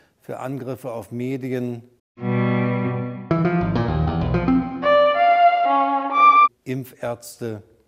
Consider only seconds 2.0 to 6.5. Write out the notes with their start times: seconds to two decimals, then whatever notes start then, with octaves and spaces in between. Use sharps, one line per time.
2.21 B2 G3
3.31 E3
3.45 F3
3.61 G#1
3.75 A#2
3.88 D#2
4.07 E2
4.21 B1
4.34 F3
4.48 C4
4.82 D5
5.17 F5
5.68 C#4
6.12 D6